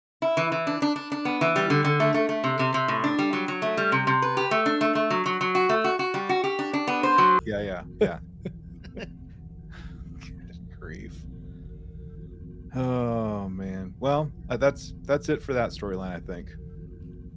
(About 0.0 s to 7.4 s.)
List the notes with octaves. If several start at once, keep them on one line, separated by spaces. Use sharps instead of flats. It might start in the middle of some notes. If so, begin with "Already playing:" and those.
E4
E3
E3
D4
D4
D4
D4
B3
E3
G3
D3
D3
A3
A3
A3
C3
C3
C3
A2
D4
G3
F#3
F#3
A3
G3
C3
C3
B4
G4
A3
D4
A3
A3
F#3
F#3
F#3
F#4
A3
F#4
F#4
G3
F#4
G4
D4
D4
B3
C5
F#3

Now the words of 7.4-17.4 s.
Yeah, yeah, yeah. Grief. Oh man. Well, uh, that's that's it for that storyline, I think.